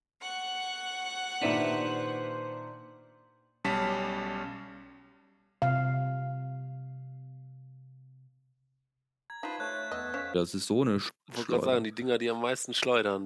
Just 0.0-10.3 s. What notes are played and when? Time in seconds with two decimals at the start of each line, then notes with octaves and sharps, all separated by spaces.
0.21 F#5 C#6 F#6
1.42 A#2 D#3 D4 G4 B4 C5 E5
3.64 B1 G3 C#4 A5 B6
5.62 C3 F5
9.30 A#5 G#6
9.43 D#4 F4 B4 C5 F5 A5
9.60 A3 C#5 F#6
9.91 E2 B3 D#5 E6
10.14 C#4 C5 C#5 F5 B6